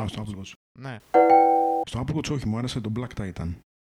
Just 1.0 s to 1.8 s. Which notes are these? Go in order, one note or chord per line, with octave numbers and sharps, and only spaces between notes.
E4 B4 D5 F#5
G5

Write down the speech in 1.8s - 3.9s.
Στο Apple Watch όχι, μου άρεσε το Black Titan.